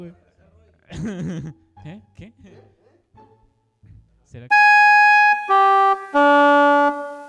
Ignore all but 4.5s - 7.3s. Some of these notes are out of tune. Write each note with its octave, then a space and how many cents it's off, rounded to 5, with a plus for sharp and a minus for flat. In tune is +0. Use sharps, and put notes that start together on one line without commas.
G#5 +5
G4 -5
D4 -35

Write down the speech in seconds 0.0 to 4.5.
güey. ¿eh? ¿Qué? ¿Será